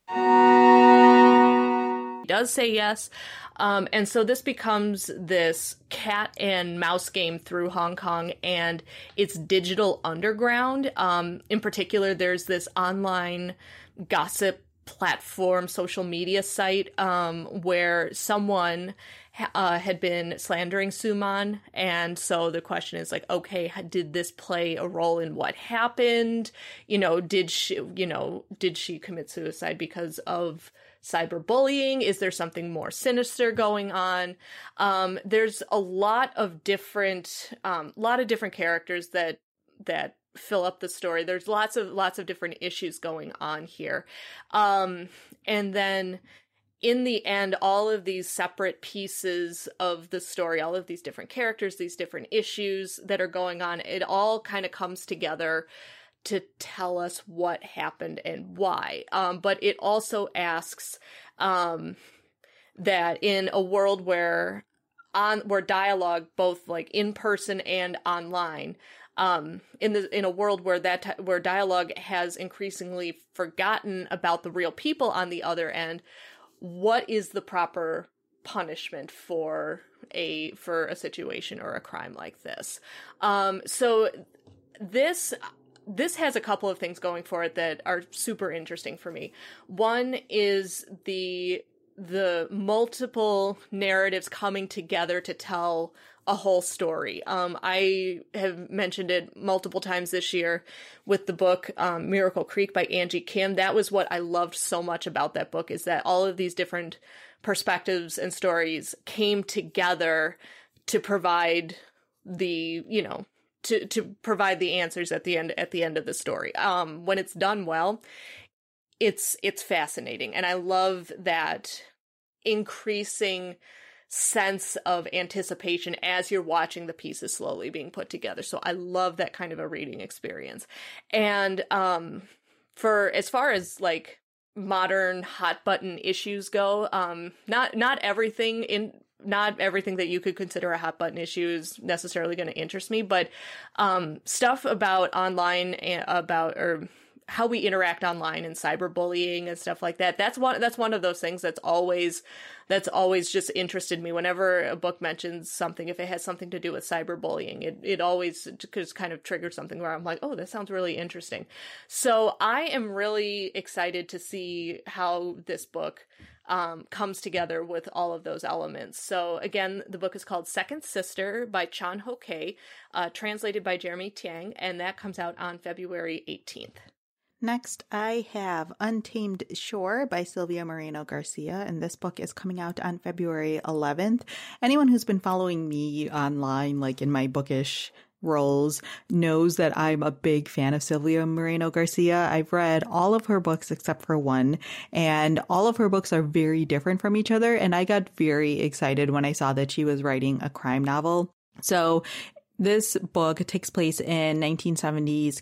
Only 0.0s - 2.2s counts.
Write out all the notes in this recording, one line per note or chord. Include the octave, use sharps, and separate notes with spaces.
B3 F#4 A#5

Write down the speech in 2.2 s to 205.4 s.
does say yes? Um, and so this becomes this cat and mouse game through Hong Kong and its digital underground. Um, in particular, there's this online gossip platform, social media site, um, where someone uh, had been slandering Siu-man. And so the question is like, okay, did this play a role in what happened? You know, did she, you know, did she commit suicide because of cyberbullying? Is there something more sinister going on? Um, there's a lot of different, um, lot of different characters that, that fill up the story. There's lots of lots of different issues going on here. Um, and then in the end, all of these separate pieces of the story, all of these different characters, these different issues that are going on, it all kind of comes together to tell us what happened and why. Um, but it also asks um, that in a world where on where dialogue both like in person and online um, in the in a world where that where dialogue has increasingly forgotten about the real people on the other end, what is the proper punishment for a for a situation or a crime like this? Um, so this this has a couple of things going for it that are super interesting for me. One is the the multiple narratives coming together to tell a whole story. Um, I have mentioned it multiple times this year with the book um, Miracle Creek by Angie Kim. That was what I loved so much about that book is that all of these different perspectives and stories came together to provide the, you know, to, to provide the answers at the end, at the end of the story. Um, when it's done well, it's, it's fascinating. And I love that increasing sense of anticipation as you're watching the pieces slowly being put together. So I love that kind of a reading experience. And um for as far as like modern hot button issues go, um not not everything in not everything that you could consider a hot button issue is necessarily going to interest me, but um stuff about online about or how we interact online and cyberbullying and stuff like that. That's one, that's one of those things that's always, that's always just interested me. Whenever a book mentions something, if it has something to do with cyberbullying, it, it always just kind of triggers something where I'm like, oh, that sounds really interesting. So I am really excited to see how this book, um, comes together with all of those elements. So again, the book is called Second Sister by Chan Ho Kei, uh, translated by Jeremy Tiang, and that comes out on February 18th. Next, I have Untamed Shore by Silvia Moreno Garcia, and this book is coming out on February 11th. Anyone who's been following me online, like in my bookish roles, knows that I'm a big fan of Silvia Moreno Garcia. I've read all of her books except for one, and all of her books are very different from each other, and I got very excited when I saw that she was writing a crime novel. So this book takes place in 1970s